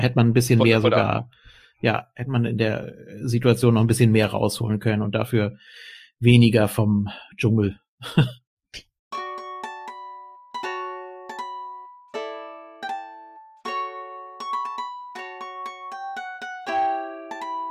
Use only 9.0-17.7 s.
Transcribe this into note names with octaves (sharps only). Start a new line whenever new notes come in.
A4 D5 C#6
F#4
C#6
A5
B5
B5
F#4 C#5 A5
A5
B5
E4 A4 D5
G5
A5
F#4 A4 C#5 C#6
C#6
B5
A5
B5
F#4 C#5 A5
C#6
C#6
G5
F#5
F#5
E4 G4 C#5 G5
A5
B5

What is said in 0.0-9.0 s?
hätte man ein bisschen voll, mehr voll sogar ja, hätte man in der Situation noch ein bisschen mehr rausholen können und dafür weniger vom Dschungel.